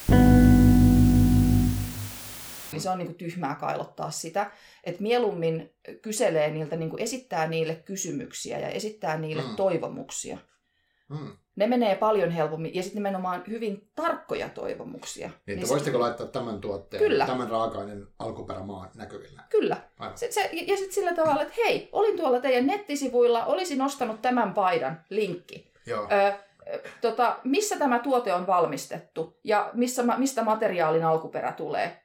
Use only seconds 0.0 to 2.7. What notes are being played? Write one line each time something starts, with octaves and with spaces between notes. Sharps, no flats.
G#1 G2 B2 B3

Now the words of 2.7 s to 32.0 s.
niin se on niinku tyhmää kailottaa sitä. Että mieluummin kyselee niiltä, niinku esittää niille kysymyksiä ja esittää niille Mm. toivomuksia. Mm. Ne menee paljon helpommin ja sitten nimenomaan hyvin tarkkoja toivomuksia. Niin, että se- voisitteko laittaa tämän tuotteen, Kyllä. tämän raaka-aineen alkuperämaan näkyville? Kyllä. Se, se, ja sitten sillä tavalla, että hei, olin tuolla teidän nettisivuilla, olisin ostanut tämän paidan, linkki. Joo. Ö, tota, missä tämä tuote on valmistettu ja missä, mistä materiaalin alkuperä tulee.